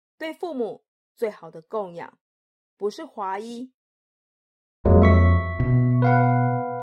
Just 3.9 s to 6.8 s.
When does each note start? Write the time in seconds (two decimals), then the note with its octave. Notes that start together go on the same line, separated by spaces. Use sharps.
4.85 F2 F#3 G#3 A#3
5.02 E5 C#6 B6
5.60 B2
6.02 B4 F5 F#5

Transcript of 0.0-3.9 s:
对父母最好的供养，不是华衣、